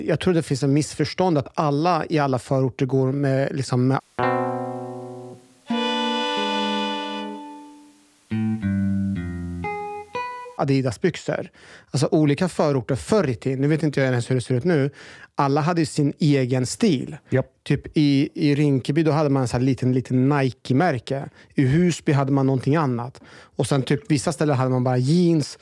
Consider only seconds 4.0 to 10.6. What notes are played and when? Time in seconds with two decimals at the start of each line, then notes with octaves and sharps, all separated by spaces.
4.19 B2 C4
5.70 A#3 D4 B4
6.37 G#3
8.31 A2
8.63 G2
9.16 F2
9.64 G#4
10.15 B4